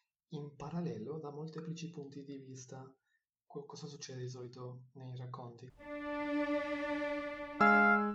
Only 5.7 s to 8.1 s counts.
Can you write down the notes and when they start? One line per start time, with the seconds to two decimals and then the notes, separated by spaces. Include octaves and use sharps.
5.82 D4
7.60 G#3 F5 G#5 E6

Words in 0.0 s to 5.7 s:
in parallelo da molteplici punti di vista cosa succede di solito nei racconti?